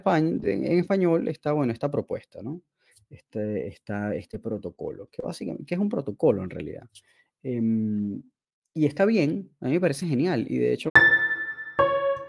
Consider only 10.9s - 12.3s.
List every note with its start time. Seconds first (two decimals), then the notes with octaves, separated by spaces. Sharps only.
10.95 A6
11.79 C#5